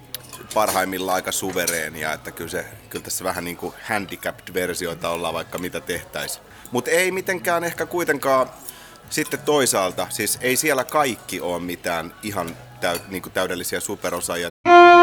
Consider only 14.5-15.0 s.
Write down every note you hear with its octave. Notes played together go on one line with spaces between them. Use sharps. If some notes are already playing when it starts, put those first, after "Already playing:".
F4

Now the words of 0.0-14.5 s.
parhaimmillaan aika suvereenia, että kyllä, se, kyllä tässä vähän niin kuin handicapped-versioita ollaan vaikka mitä tehtäisiin. Mutta ei mitenkään ehkä kuitenkaan sitten toisaalta, siis ei siellä kaikki ole mitään ihan täy, niin kuin täydellisiä superosaajia.